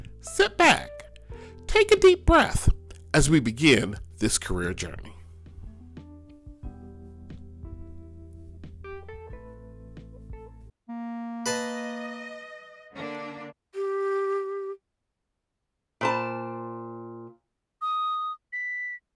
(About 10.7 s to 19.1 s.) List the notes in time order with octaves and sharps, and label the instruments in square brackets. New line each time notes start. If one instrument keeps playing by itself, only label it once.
[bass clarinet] A#3
[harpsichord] B4 A5 C6 [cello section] D#5
[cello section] D3 A#3 D4
[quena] G4
[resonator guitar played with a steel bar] A#2 C5 A5
[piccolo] D#6
B6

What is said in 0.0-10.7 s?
sit back, take a deep breath as we begin this career journey.